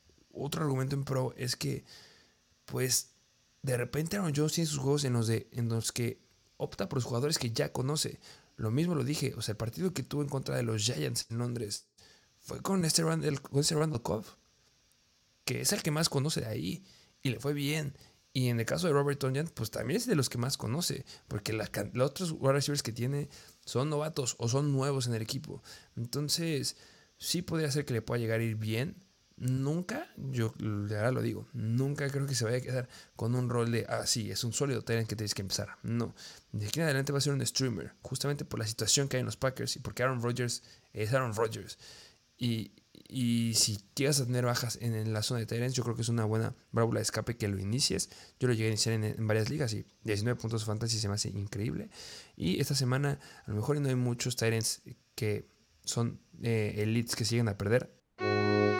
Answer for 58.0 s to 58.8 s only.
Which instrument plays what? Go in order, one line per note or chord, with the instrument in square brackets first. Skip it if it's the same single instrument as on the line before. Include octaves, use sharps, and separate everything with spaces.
[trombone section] G#2 [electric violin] F#4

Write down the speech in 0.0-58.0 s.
otro argumento en pro es que, pues, de repente Aaron Jones tiene sus juegos en los, de, en los que opta por los jugadores que ya conoce. Lo mismo lo dije, o sea, el partido que tuvo en contra de los Giants en Londres fue con este Randall, con este Cobb, que es el que más conoce de ahí y le fue bien. Y en el caso de Robert Tonyan, pues también es de los que más conoce, porque los otros wide receivers que tiene son novatos o son nuevos en el equipo. Entonces, sí podría ser que le pueda llegar a ir bien, Nunca, yo ahora lo digo, nunca creo que se vaya a quedar con un rol de, ah, sí, es un sólido talent que tienes que empezar. No, de aquí en adelante va a ser un streamer, justamente por la situación que hay en los Packers y porque Aaron Rodgers es Aaron Rodgers. Y, si llegas a tener bajas en, la zona de Tyrants, yo creo que es una buena válvula de escape que lo inicies. Yo lo llegué a iniciar en, varias ligas y 19 puntos fantasy se me hace increíble. Y esta semana, a lo mejor no hay muchos Tyrants que son eh, elites que siguen a perder.